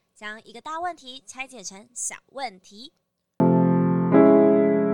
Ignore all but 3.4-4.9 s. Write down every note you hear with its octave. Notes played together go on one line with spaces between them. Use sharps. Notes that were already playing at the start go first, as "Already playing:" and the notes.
Already playing: C3 F3 A3
G#3 C#4 E4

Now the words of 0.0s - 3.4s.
将一个大问题拆解成小问题。